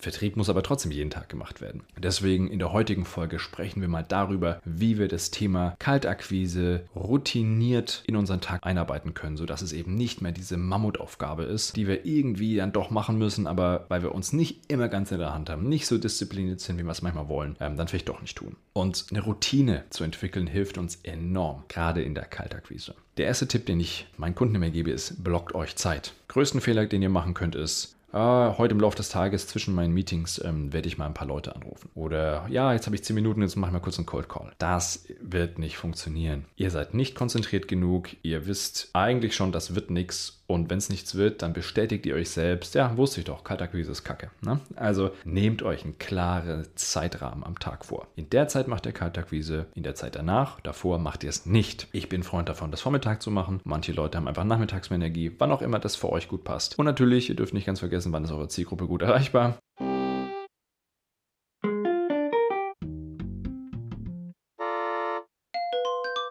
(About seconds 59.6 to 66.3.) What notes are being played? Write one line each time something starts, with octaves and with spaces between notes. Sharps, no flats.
C2 G4
G#3
F4
D4
A#4
G4
D#2
F#1
C4
A#2
D1
F3
F4 A4 D5 A#5
F5
B4
C6
G6
D6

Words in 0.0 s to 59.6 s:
Vertrieb muss aber trotzdem jeden Tag gemacht werden. Deswegen in der heutigen Folge sprechen wir mal darüber, wie wir das Thema Kaltakquise routiniert in unseren Tag einarbeiten können, sodass es eben nicht mehr diese Mammutaufgabe ist, die wir irgendwie dann doch machen müssen, aber weil wir uns nicht immer ganz in der Hand haben, nicht so diszipliniert sind, wie wir es manchmal wollen ähm, dann vielleicht doch nicht tun. Und eine Routine zu entwickeln hilft uns enorm, gerade in der Kaltakquise. Der erste Tipp, den ich meinen Kunden immer gebe, ist, blockt euch Zeit. Größten Fehler, den ihr machen könnt, ist, ah, heute im Laufe des Tages zwischen meinen Meetings ähm, werde ich mal ein paar Leute anrufen. Oder ja, jetzt habe ich 10 Minuten, jetzt mache ich mal kurz einen Cold Call. Das wird nicht funktionieren. Ihr seid nicht konzentriert genug. Ihr wisst eigentlich schon, das wird nichts und wenn es nichts wird, dann bestätigt ihr euch selbst, ja, wusste ich doch, Kaltakquise ist Kacke. Ne? Also nehmt euch einen klaren Zeitrahmen am Tag vor. In der Zeit macht ihr Kaltakquise, in der Zeit danach, davor macht ihr es nicht. Ich bin Freund davon, das Vormittag zu machen. Manche Leute haben einfach nachmittags mehr Energie, wann auch immer das für euch gut passt. Und natürlich, ihr dürft nicht ganz vergessen, wann ist eure Zielgruppe gut erreichbar.